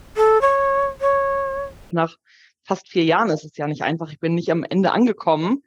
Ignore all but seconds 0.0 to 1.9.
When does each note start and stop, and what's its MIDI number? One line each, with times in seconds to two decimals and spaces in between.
0.17 0.40 69
0.41 0.86 73
1.01 1.62 73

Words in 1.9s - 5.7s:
nach fast vier Jahren ist es ja nicht einfach. Ich bin nicht am Ende angekommen.